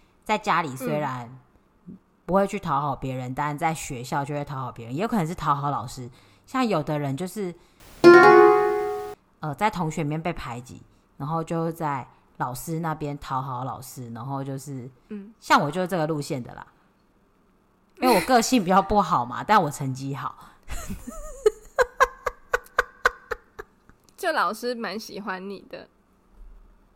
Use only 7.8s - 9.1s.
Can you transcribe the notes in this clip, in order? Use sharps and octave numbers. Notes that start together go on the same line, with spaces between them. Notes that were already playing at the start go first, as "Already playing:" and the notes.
F4
F#4
G#4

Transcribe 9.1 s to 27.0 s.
呃，在同学里面被排挤，然后就在老师那边讨好老师，然后就是，嗯，像我就是这个路线的啦，因为我个性比较不好嘛， 但我成绩好，就老师蛮喜欢你的，